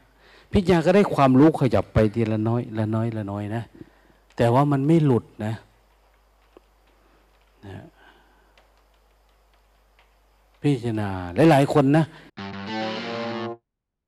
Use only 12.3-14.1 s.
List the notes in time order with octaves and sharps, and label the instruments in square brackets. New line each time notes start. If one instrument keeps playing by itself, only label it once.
[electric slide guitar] G2
G2
[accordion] A2 [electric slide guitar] A3
[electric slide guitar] F#3
[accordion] A#2 [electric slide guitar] A#3
[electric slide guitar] A2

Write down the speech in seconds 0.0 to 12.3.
พิจารณาก็ได้ความรู้ขยับไปทีละน้อย ละน้อยละน้อยนะแต่ว่ามันไม่หลุดนะนะพิจารณาหลายๆคนนะ